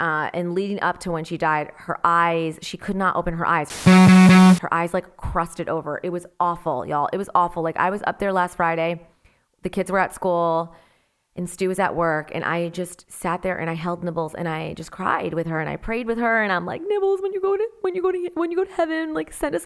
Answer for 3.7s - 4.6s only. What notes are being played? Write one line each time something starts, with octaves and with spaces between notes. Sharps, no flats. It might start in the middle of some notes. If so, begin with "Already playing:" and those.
F#3
F#3
F#3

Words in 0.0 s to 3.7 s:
Uh, and leading up to when she died, her eyes, she could not open her eyes.